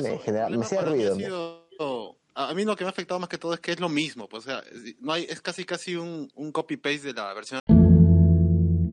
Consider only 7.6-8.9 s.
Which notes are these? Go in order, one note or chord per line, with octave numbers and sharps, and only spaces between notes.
F2 E3 A3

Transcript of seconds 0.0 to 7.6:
me genera- me hacía ruido, sido- a a mí lo que me ha afectado más que todo es que es lo mismo. Pues, o sea, es- no hay, es casi casi un, un copy-paste de la versión